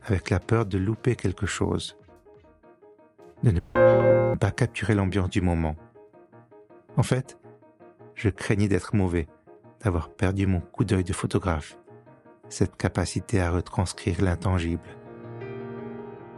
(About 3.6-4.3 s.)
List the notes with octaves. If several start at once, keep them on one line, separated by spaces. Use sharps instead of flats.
A#2 C5
G3
C5
A#2